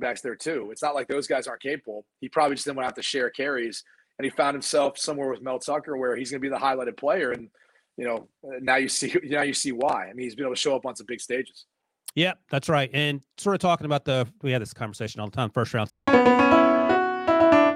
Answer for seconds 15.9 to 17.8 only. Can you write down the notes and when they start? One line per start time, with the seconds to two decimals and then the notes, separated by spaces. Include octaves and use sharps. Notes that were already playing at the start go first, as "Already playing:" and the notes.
16.07 C#4
16.13 B3
16.26 B3
16.39 C#4
16.51 E4
16.89 F#4
17.27 E4
17.40 E4
17.52 D4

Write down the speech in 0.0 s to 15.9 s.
backs there too. It's not like those guys aren't capable. He probably just didn't want to have to share carries, and he found himself somewhere with Mel Tucker where he's going to be the highlighted player. And you know, now you see now you see why. I mean, he's been able to show up on some big stages. Yeah, that's right. And sort of talking about the we had this conversation all the time, first round,